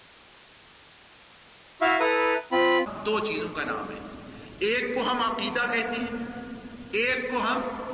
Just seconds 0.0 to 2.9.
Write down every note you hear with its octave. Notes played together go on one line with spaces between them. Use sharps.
E4 F#4 E5 F5
E4 A4 B4 A#5 D#6
C4 F4 B5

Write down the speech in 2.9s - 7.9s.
دو چیزوں کا نام ہے۔ ایک کو ہم عقیدہ کہتے ہیں، ایک کو ہم